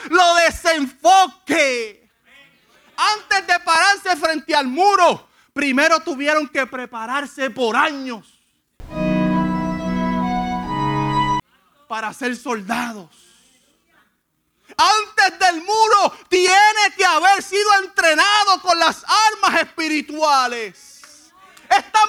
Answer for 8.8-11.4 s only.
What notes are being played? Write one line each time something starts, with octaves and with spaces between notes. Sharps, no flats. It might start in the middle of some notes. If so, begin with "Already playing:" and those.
D#3 F#3 B3 E4 D#5
E5
F#3 B3 E4
F#5
C#3 G#3 D#4 B5
B5